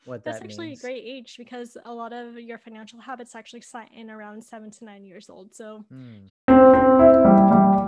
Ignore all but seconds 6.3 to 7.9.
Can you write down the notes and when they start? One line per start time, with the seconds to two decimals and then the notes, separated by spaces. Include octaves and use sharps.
6.48 C4
6.73 C4
6.99 E4
7.25 G3
7.51 G3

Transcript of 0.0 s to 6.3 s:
what that's that actually means. a great age because a lot of your financial habits actually set in around seven to nine years old so mm.